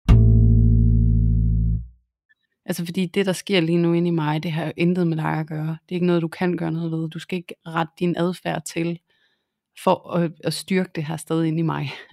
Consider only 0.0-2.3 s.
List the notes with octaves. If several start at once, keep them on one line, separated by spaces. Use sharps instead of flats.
A1 A#3